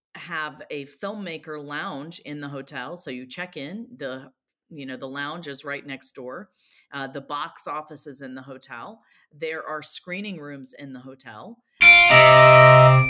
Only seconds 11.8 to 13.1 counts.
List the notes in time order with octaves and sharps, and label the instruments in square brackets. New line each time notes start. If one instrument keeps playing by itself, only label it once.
[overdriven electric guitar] F4 [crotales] D7
[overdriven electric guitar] C3 [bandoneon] D#5 E5 A#5 [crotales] D7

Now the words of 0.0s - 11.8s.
have a filmmaker lounge in the hotel. So you check in, the you know the lounge is right next door. Uh, the box office is in the hotel. There are screening rooms in the hotel.